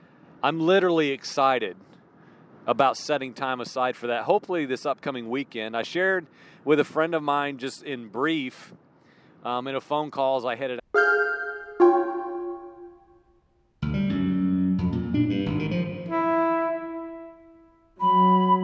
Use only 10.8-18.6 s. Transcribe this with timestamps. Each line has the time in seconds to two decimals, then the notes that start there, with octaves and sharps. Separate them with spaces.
10.94 G#4 F5 F6 G6
11.80 F4 C#5 G5
13.82 D2
13.94 G3
14.09 F#2
14.78 F2
14.92 A#2
15.14 D4
15.30 G2
15.46 G#1
15.59 D#3
15.71 F3
16.08 E4
18.00 F#3 B5